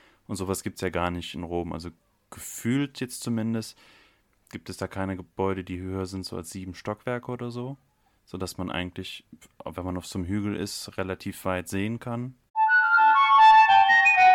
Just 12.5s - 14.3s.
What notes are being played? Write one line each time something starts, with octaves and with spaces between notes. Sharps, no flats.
A5
F#6
F6
A5
C#6
A5
A5
G5
A#6
D#7
F#5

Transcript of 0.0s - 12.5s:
Und sowas gibt es ja gar nicht in Rom. Also gefühlt jetzt zumindest gibt es da keine Gebäude, die höher sind so als sieben Stockwerke oder so. Sodass man eigentlich, wenn man auf so einem Hügel ist, relativ weit sehen kann,